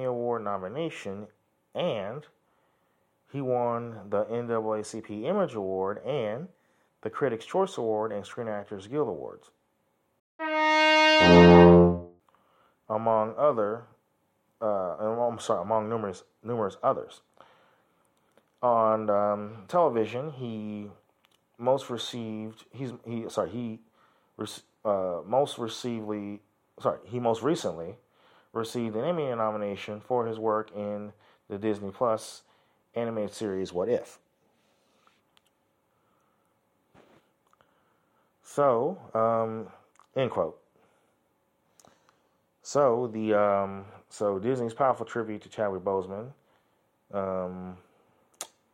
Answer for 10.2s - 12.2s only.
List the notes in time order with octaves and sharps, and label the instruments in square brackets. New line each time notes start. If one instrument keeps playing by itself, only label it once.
[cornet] D#4
[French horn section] F2